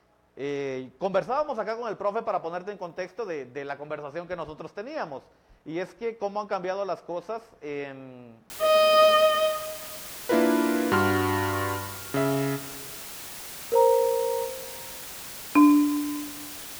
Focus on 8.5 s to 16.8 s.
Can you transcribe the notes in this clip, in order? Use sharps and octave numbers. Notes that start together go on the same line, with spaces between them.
D#5
A#3 D4 E4 F4 A#4 B4
G2 F#4 C6 F6
C#3 E5
A#4 C5 A#5
D4